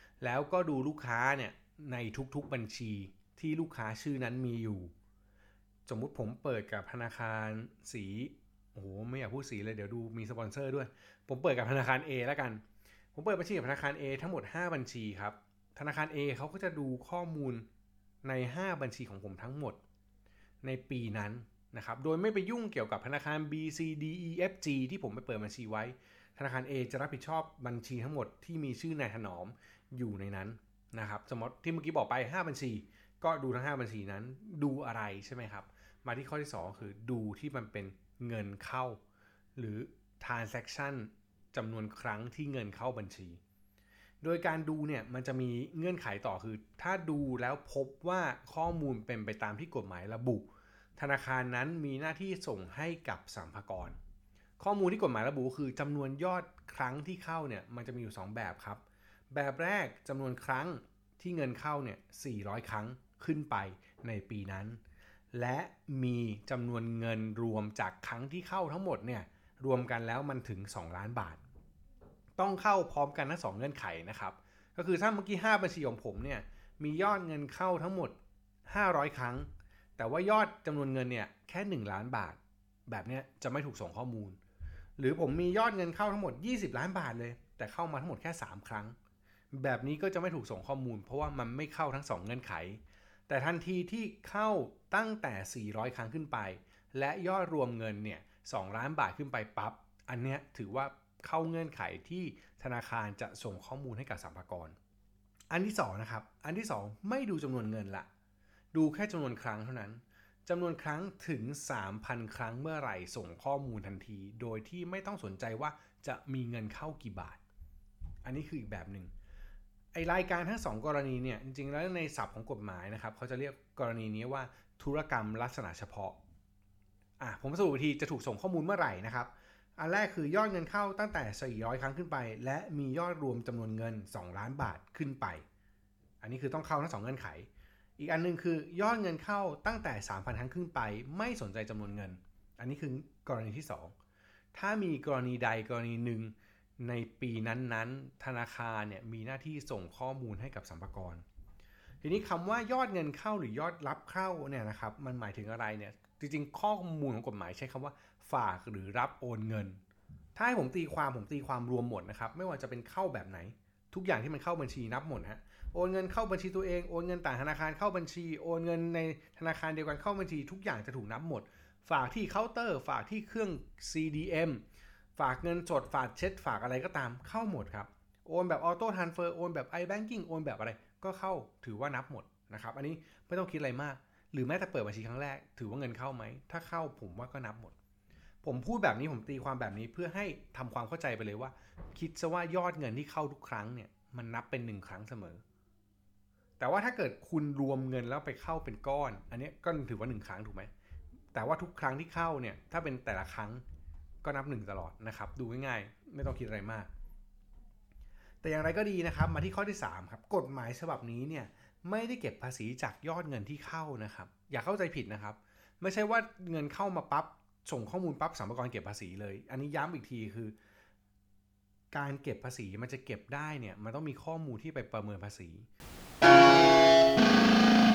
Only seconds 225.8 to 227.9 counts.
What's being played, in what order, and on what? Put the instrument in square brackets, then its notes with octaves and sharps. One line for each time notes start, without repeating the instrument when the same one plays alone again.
[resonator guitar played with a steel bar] C#3 F4 C#5 [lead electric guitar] E5 G#5
[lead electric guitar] A3 B3